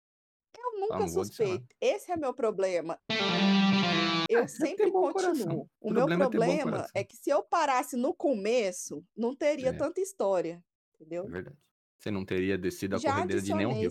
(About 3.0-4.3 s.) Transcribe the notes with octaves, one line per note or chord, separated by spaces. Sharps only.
A3
G3
F3
G3
G3
F3
E3